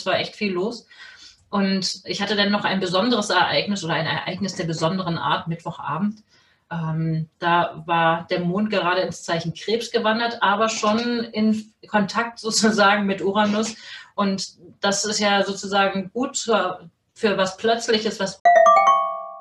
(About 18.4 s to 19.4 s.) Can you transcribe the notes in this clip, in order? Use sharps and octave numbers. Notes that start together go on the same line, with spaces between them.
F5
E5
D6
G5
C#6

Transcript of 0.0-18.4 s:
war echt viel los. Und ich hatte dann noch ein besonderes Ereignis oder ein Ereignis der besonderen Art, Mittwochabend. Ähm, da war der Mond gerade ins Zeichen Krebs gewandert, aber schon in Kontakt sozusagen mit Uranus. Und das ist ja sozusagen gut für, für was Plötzliches, was